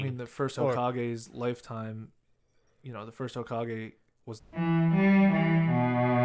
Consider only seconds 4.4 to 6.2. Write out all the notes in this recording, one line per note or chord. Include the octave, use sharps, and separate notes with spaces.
E3
G3
E3
B2